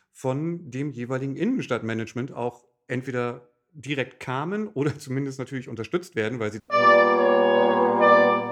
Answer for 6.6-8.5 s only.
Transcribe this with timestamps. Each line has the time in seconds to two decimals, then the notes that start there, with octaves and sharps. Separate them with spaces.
6.71 A#2 G3 B3 D5
7.14 C#5
7.97 D5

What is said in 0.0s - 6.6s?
von dem jeweiligen Innenstadtmanagement auch entweder direkt kamen oder zumindest natürlich unterstützt werden, weil sie